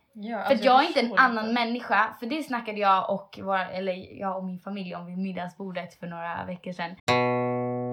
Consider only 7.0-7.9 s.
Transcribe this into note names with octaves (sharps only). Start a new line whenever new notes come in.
B2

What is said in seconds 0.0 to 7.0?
Ja, För alltså, jag är inte en annan människa, för det snackade jag och, våra, eller jag och min familj om vid middagsbordet för några veckor sedan.